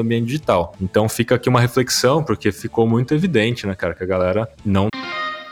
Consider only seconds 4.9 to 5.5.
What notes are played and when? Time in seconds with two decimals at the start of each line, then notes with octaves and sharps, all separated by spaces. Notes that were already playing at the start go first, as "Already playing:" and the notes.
4.94 C4
5.03 F4
5.12 D#5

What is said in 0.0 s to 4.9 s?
ambiente digital. Então fica aqui uma reflexão, porque ficou muito evidente, né, cara, que a galera não